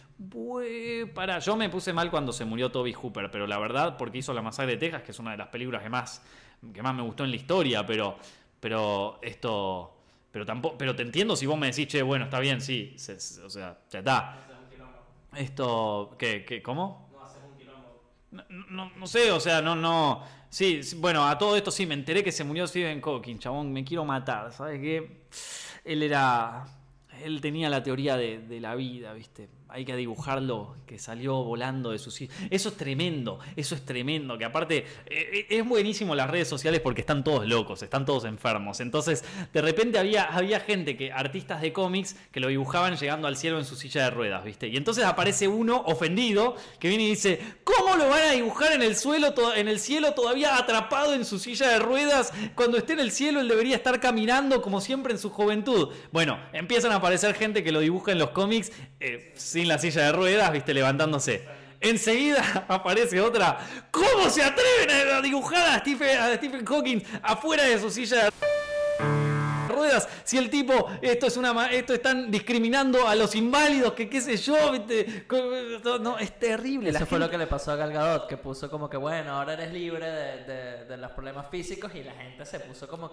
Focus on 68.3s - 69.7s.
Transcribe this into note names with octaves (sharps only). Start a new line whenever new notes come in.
D5
A2 D3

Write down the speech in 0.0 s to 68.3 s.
"Bue, para, yo me puse mal cuando se murió Toby Hooper, pero la verdad, porque hizo La Masacre de Texas, que es una de las películas que más, que más me gustó en la historia, pero, pero esto... Pero tampoco, pero te entiendo si vos me decís, che, bueno, está bien, sí, se- se- o sea, ya está. Esto, ¿qué, qué, cómo? No haces un quilombo. No, no, sé, o sea, no, no. Sí, sí, bueno, a todo esto sí, me enteré que se murió Stephen Hawking, chabón, me quiero matar, ¿sabes qué? Él era. Él tenía la teoría de, de la vida, ¿viste? Hay que dibujarlo, que salió volando de su sitio. Eso es tremendo, eso es tremendo. Que aparte, eh, es buenísimo las redes sociales porque están todos locos, están todos enfermos. Entonces, de repente había, había gente que, artistas de cómics, que lo dibujaban llegando al cielo en su silla de ruedas, ¿viste? Y entonces aparece uno ofendido que viene y dice: ¿Cómo lo van a dibujar en el suelo, en el cielo, todavía atrapado en su silla de ruedas? Cuando esté en el cielo, él debería estar caminando como siempre en su juventud. Bueno, empiezan a aparecer gente que lo dibuja en los cómics eh, la silla de ruedas, ¿viste? Levantándose. Enseguida aparece otra. ¿Cómo se atreven a dibujar a Stephen, a Stephen Hawking afuera de su silla de